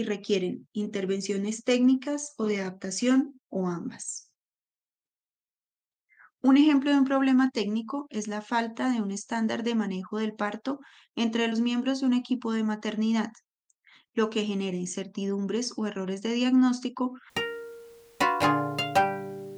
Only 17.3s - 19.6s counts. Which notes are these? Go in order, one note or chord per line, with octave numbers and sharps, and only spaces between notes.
A#4
F4 F#4 B4
A#2 D3 F4 G#4
F5
G3 G4